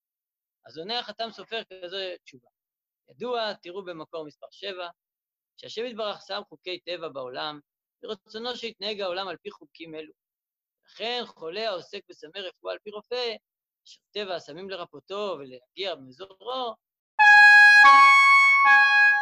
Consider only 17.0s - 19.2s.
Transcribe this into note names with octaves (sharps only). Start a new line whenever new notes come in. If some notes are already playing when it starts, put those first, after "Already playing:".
G#5
C#6
G#5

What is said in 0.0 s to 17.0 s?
אז עונה החתם סופר כזו תשובה. ידוע, תראו במקור מספר 7, שהשם יתברך שם חוקי טבע בעולם, ורצונו שיתנהג העולם על פי חוקים אלו. לכן חולה העוסק בסמי רפואה על פי רופא, אשר טבע הסמים לרפותו ולהגיע במזורו,